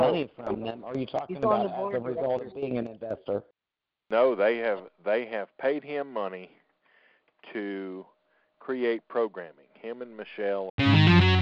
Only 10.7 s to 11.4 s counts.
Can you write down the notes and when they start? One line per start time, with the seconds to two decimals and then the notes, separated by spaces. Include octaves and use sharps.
10.79 C#3
10.85 G#2
10.93 D#3
11.07 F#2 F3
11.20 F#3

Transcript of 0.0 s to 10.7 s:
money from them. Are you talking He's about the as a result of being an investor? No, they have they have paid him money to create programming. Him and Michelle